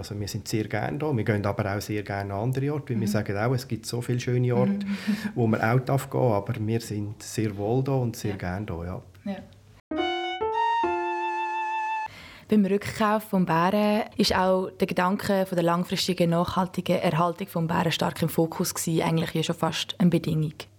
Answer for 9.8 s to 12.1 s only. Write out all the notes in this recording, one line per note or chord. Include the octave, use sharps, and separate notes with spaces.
D#4
F4 F#5
A4
A#5
F4 A5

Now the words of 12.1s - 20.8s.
Beim Rückkauf von Bären ist auch der Gedanke von der langfristigen, nachhaltigen Erhaltung von Bären stark im Fokus gewesen, eigentlich schon fast eine Bedingung.